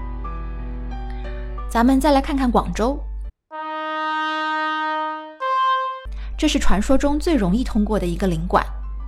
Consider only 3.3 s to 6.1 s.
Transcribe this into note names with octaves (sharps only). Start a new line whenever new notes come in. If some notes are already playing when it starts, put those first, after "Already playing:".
D#4
C5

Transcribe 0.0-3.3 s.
咱们再来看看广州，